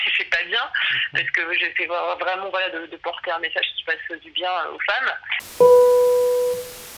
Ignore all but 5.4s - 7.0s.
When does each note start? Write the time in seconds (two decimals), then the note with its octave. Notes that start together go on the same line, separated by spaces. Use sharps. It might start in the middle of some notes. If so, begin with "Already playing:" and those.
5.60 B4